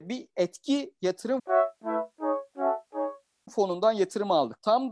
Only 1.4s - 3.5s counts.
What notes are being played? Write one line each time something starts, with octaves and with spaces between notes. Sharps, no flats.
F#4 C#5 E5
A3 E4 B4 E5
D#4 G#4 C#5
C#4 F#4 A4 E5
D#4 G#4 C#5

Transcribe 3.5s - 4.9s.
fonundan yatırım aldık. Tam